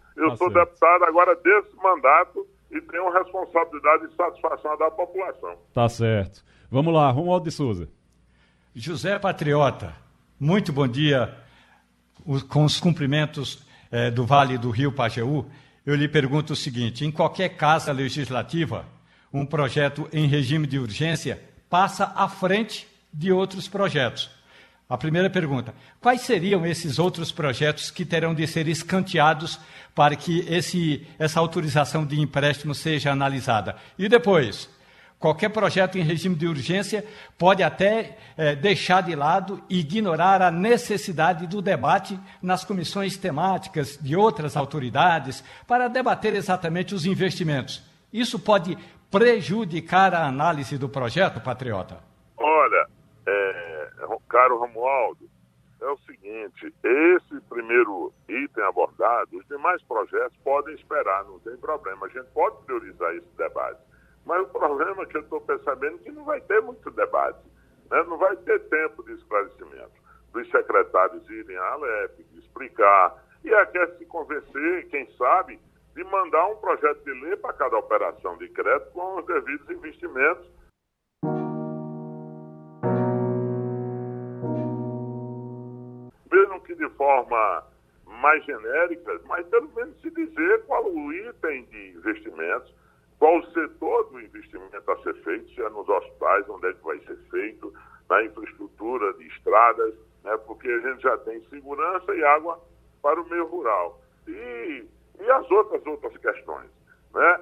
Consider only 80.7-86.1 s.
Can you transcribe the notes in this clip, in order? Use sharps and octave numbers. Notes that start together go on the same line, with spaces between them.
D#3 A#3 D#4 F#4
B2 F#3 A#3
B2 A#3 D#4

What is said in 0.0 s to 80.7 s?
Eu tá sou deputado agora desse mandato e tenho responsabilidade de satisfação da população. Tá certo. Vamos lá, Romualdo de Souza. José Patriota, muito bom dia. Com os cumprimentos eh, do Vale do Rio Pajeú, eu lhe pergunto o seguinte: em qualquer casa legislativa, um projeto em regime de urgência passa à frente de outros projetos. A primeira pergunta: quais seriam esses outros projetos que terão de ser escanteados para que esse, essa autorização de empréstimo seja analisada? E depois, qualquer projeto em regime de urgência pode até é, deixar de lado e ignorar a necessidade do debate nas comissões temáticas de outras autoridades para debater exatamente os investimentos. Isso pode prejudicar a análise do projeto, Patriota? Caro Romualdo, é o seguinte: esse primeiro item abordado, os demais projetos podem esperar, não tem problema. A gente pode priorizar esse debate. Mas o problema é que eu estou percebendo é que não vai ter muito debate, né? não vai ter tempo de esclarecimento dos secretários irem à Alep, de explicar, e é quer se convencer, quem sabe, de mandar um projeto de lei para cada operação de crédito com os devidos investimentos,